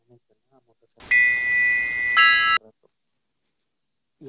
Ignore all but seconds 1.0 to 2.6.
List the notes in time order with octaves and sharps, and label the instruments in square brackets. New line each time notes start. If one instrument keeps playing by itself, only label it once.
[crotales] B6 C7 D#7
E6 G#6 B6 C7 F7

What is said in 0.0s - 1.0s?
mencionábamos hace